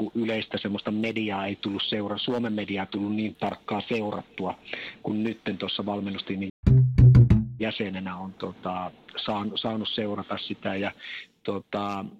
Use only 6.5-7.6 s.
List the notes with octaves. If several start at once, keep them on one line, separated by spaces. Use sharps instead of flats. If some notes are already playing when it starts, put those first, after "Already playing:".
C3
B2
A#2
A2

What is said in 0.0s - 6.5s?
kuin yleistä semmoista mediaa ei tullut seura, Suomen mediaa ei tullut niin tarkkaa seurattua, kun nyt tuossa valmennustiimin